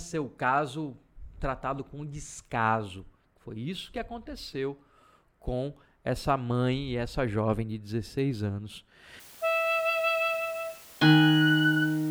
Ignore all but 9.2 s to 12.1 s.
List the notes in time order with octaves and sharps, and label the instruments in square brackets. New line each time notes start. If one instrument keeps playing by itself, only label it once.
[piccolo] E5
[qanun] D#3 G#5 [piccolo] F#6